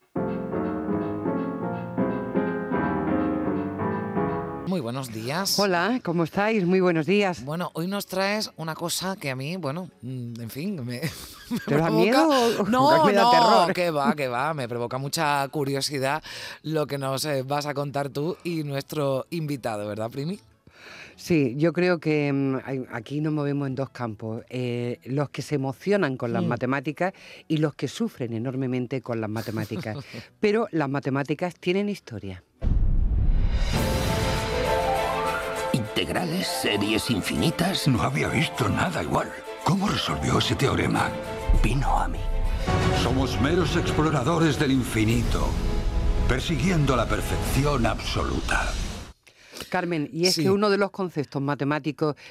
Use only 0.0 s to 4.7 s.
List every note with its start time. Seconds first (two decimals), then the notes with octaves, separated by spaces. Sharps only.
0.15 C2 C3 F3 A3
0.52 D#2 D#3 F#3 A3
0.88 G#1 G#2 E3 G#3
1.25 C3 F3 A3 C#4
1.61 A#2 F3 A#3
1.97 C2 B2 G#3 C4 E4
2.35 F3 G#3 C4
2.71 D#2 C#3 E3 G3 B3
3.07 D#2 D#3 G#3 C4
3.44 G2 D3 F#3
3.79 A2 E3 G3
4.16 C#2 C#3 E3 G#3